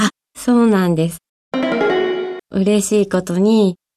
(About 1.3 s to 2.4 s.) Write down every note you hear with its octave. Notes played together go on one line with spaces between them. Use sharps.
C4
E4
A#3
G#4
F#4